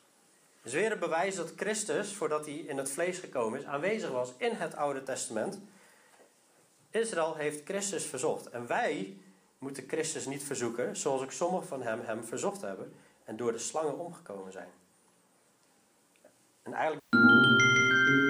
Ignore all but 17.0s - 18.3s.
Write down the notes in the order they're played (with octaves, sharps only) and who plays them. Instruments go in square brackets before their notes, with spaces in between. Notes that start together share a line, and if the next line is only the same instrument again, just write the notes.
[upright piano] A#2 [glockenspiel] F6
[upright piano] A#2
[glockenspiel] G7
[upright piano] C3
[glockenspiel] G7
C7
C7
G6
[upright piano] C#3 [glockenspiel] C7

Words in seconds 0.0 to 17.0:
Is weer een bewijs dat Christus, voordat hij in het vlees gekomen is, aanwezig was in het Oude Testament. Israël heeft Christus verzocht. En wij moeten Christus niet verzoeken, zoals ook sommigen van hem hem verzocht hebben en door de slangen omgekomen zijn. En eigenlijk